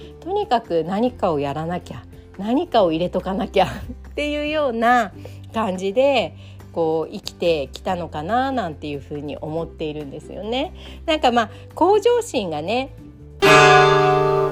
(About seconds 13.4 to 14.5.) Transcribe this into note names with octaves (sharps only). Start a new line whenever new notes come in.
D3 G#3 G4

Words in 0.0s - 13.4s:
とにかく何かをやらなきゃ何かを入れとかなきゃっていうような感じでこう生きてきたのかななんていうふうに思っているんですよね。なんかまあ向上心がね